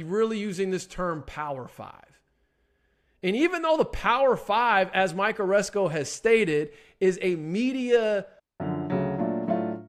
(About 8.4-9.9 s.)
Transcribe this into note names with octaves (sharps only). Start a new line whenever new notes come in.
F#2 D3 F3
D2 C#3 F#3
A#2 F#3 A3 D4 F4
A2 F#3 A3 D4 F4